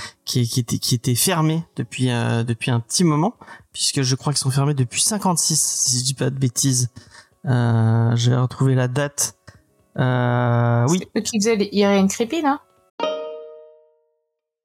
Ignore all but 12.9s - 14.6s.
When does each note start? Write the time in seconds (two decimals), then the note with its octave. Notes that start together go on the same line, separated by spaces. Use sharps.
13.00 A#4 D#5